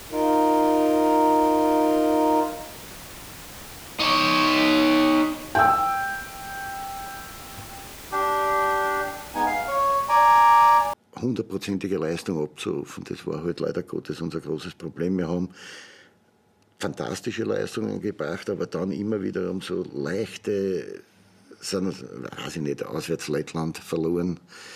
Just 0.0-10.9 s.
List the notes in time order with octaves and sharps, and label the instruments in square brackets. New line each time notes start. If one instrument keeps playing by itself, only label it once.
[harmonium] D#4 F4 A#4
[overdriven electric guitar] D#4 C#5
[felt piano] G5 E6
[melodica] D4 G4
[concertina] G#3 B3 D#4 G#5
F5
C#5
D5 G#5 A#5